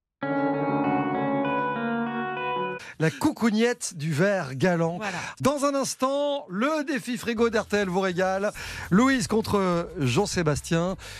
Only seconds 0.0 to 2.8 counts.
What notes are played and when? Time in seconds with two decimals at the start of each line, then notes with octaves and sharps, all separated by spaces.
0.22 D3 C#4
0.31 D#3
0.38 D3
0.45 D#3
0.53 D3 C#4
0.61 D#3
0.68 D2 D3
0.84 C#2 C#3 F#4
1.14 D2 D3 C#4
1.45 B4
1.76 A#3
2.06 F#4
2.37 B4
2.56 F#3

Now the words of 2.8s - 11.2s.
La coucougnette du verre galant. Voilà. Dans un instant, le défi frigo d'RTL vous régale. Louise contre Jean-Sébastien.